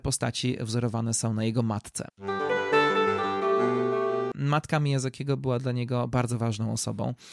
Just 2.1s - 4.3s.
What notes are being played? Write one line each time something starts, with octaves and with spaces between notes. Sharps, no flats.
G2
G4
D3
B4
G2
D3 A4
G2
A4
G2
G4
G2
A3 G4
B2
A3
A3
B2